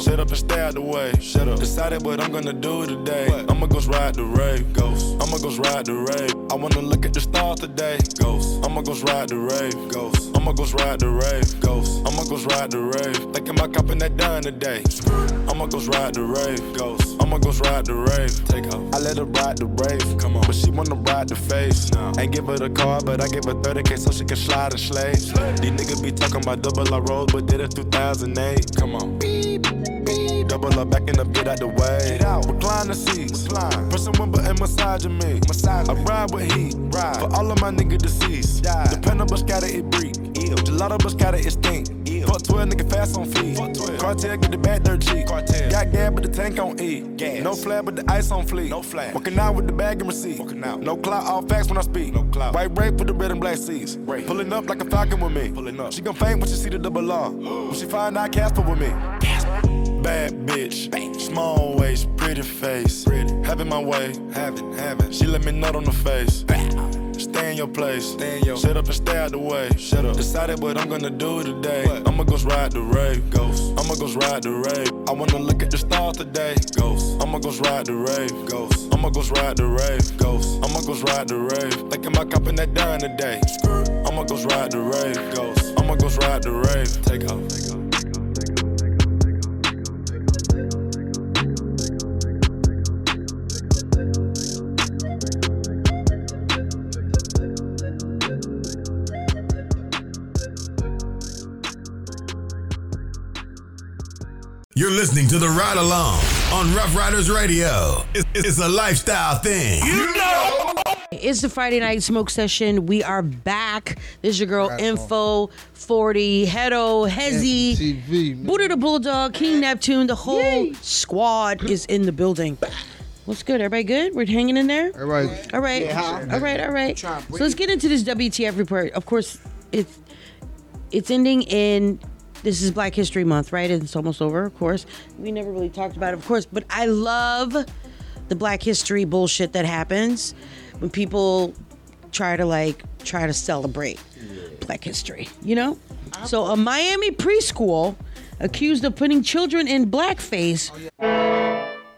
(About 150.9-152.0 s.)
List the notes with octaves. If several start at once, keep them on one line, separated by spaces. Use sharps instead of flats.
C#3 E3 A3
E5
D5